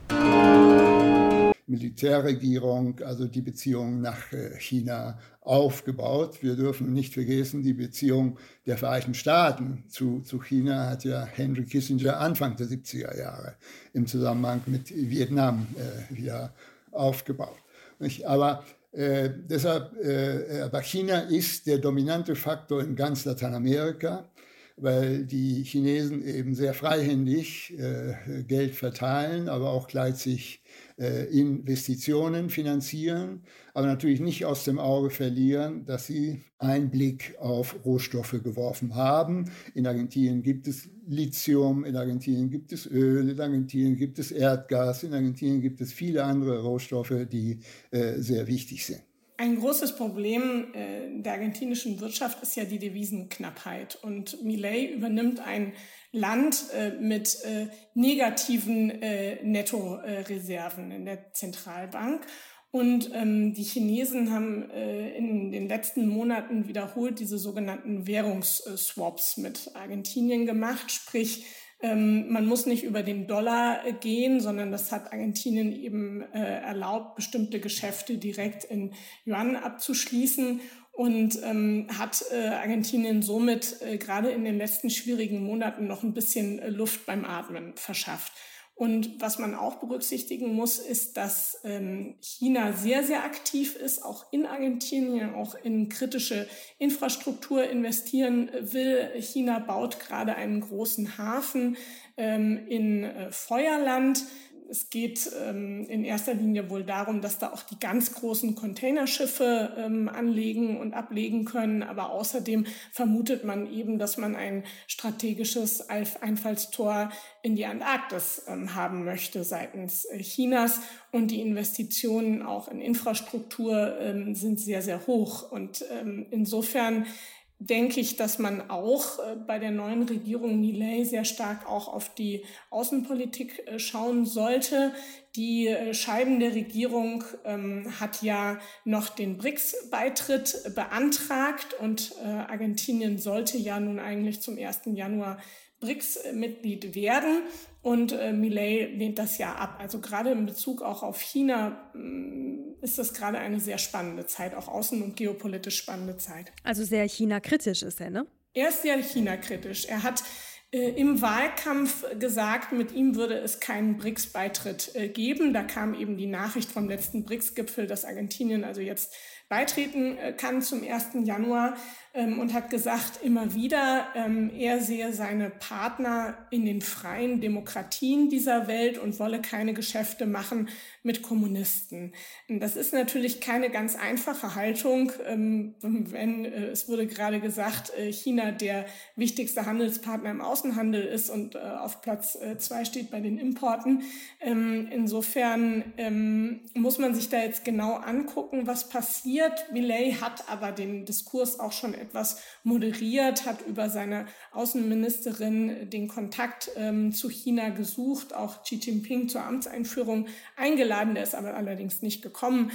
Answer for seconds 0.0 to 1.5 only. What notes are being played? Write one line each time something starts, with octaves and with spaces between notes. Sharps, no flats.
A#2 D4
G#3 D#4
F4
G#3 D4
A#2 F4
D#4
A#2 D4
D#4
A#2
G#3
A#2
G#3